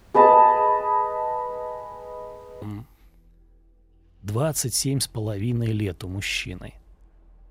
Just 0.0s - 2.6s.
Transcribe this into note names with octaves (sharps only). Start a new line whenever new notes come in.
G#4 B4 D#5 A5